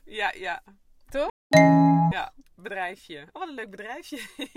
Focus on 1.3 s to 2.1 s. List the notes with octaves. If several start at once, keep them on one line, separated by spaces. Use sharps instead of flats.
E3 C#4 D#5 G#5 C7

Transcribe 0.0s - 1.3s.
Ja, ja, Toch?